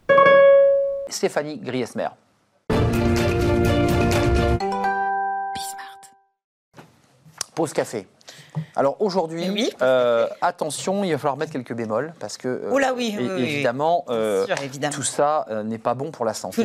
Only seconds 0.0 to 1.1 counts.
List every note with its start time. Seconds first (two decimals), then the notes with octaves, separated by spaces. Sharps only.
0.09 C#5
0.17 C#6
0.26 C#5